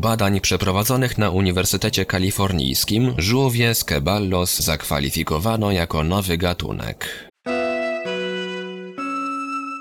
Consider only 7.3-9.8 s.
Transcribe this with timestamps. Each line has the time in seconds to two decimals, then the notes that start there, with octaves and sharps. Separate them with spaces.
7.46 B3 F4 E5
8.05 F#3 B4
8.98 C#4 E6